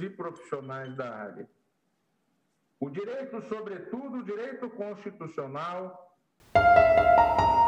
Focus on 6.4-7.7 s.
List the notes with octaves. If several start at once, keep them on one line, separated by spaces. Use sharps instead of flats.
F5
E5
F5
A#5
A#5